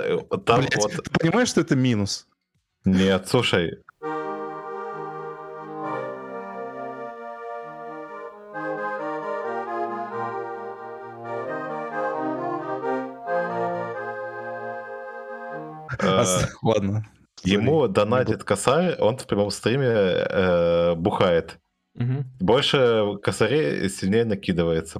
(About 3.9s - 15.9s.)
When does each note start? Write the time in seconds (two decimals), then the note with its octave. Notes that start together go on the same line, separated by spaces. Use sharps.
4.03 D#3 G4 A#4
4.25 G#3
4.47 G#3
4.71 G#3
4.93 D#3
5.15 G#3
5.38 D#3
5.60 G#3
5.83 C3 A#4 D5
6.05 G3
6.28 A#3
6.51 C3
6.73 A#3
6.95 A#3
7.19 A#3
7.40 A#3
7.63 D#3
7.85 D#3
8.08 G#3
8.30 G#3
8.53 D#3 G#4 C5
8.75 G#3 G#4 C5
8.98 D#3 A#4 D5
9.21 G#3 A#4 D5
9.43 A#2 G4 A#4
9.66 A#2 F4 G#4
9.88 G#3 F4 G#4
10.10 A#2 G4 A#4
10.33 A#2
10.56 G#3
10.79 A#2
11.01 A#2
11.23 C3 A#4 D5
11.46 D#3 C5 D#5
11.68 A#3 A#4 D5
11.91 D#3 G#4 C5
12.13 C3 D#4
12.36 D#3 F4
12.59 C3 D#4 G4
12.81 C3 G4 A#4
13.04 A#3
13.26 F3 G#4 C5
13.48 A#2 A#4 D5
13.71 A#2 A#4 D5
13.94 A#2 G#4 C5
14.17 A#2
14.38 A#3
14.61 A#3
14.84 A#3
15.07 A#3
15.29 A#3
15.51 D#3